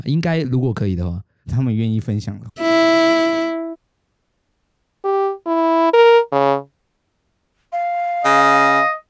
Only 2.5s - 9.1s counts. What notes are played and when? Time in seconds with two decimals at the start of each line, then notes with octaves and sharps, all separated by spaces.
2.61 E4
5.04 G4
5.46 E4
5.93 A#4
6.32 C#3
7.73 F5
8.25 C#3 D#5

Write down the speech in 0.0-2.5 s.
应该如果可以的话，他们愿意分享的话。